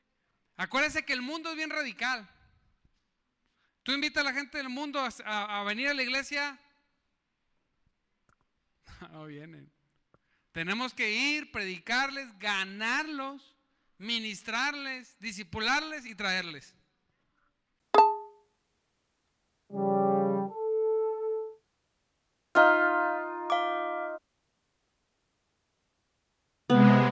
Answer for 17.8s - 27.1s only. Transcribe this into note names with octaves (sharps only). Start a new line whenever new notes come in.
G#4 A5
C#3 F3 G3
A4
D#4 F4 F5 F6
F5 D6
C3 G#3 B3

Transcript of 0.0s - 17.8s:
Acuérdense que el mundo es bien radical. Tú invitas a la gente del mundo a, venir a la iglesia. No vienen. Tenemos que ir, predicarles, ganarlos, ministrarles, disipularles y traerles.